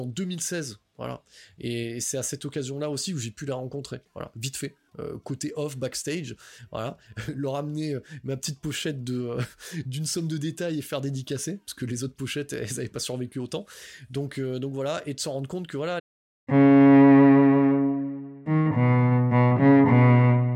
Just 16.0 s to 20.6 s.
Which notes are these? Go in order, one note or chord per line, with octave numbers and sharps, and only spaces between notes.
C#3
D#3
B2
B2
C#3
B2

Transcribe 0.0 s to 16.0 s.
en 2016, voilà. Et c'est à cette occasion-là aussi où j'ai pu la rencontrer, voilà, vite fait, côté off, backstage, voilà, leur amener ma petite pochette de d'une somme de détails et faire dédicacer, parce que les autres pochettes, elles n'avaient pas survécu autant. Donc, donc voilà, et de se rendre compte que voilà,